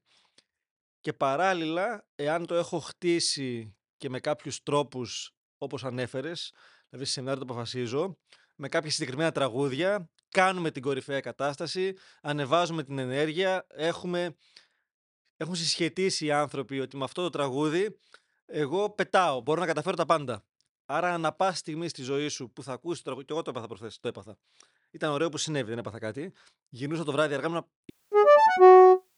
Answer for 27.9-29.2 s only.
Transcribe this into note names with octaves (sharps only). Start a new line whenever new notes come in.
G#4
D5
A5
F#5
F#4